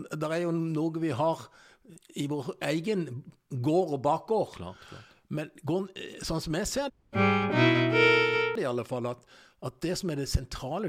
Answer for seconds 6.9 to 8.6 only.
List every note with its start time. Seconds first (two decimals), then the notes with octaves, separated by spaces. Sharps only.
7.14 G#2 G3 G#4
7.51 B2 D#4 E4
7.92 A4 A#4